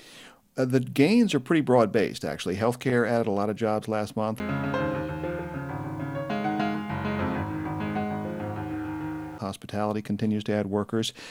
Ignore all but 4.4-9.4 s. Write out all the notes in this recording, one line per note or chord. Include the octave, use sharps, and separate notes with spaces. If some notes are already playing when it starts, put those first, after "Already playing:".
Already playing: F2 G#3
C#3
C#3
D#2 C5
D#2
D#2
F3
F3
C#3
G#1
G#1
C#3
D#3 C#5
G#3 F5
D#3 F#5
G#3 F5
G#3
F#1
G#3
F2
G#1
D#3
G#1
G#3
G#3 F#5
G#1
F3
G#2
D#2
D#3
D#3
D#3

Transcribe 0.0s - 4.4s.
Uh, the gains are pretty broad based, actually. Healthcare added a lot of jobs last month.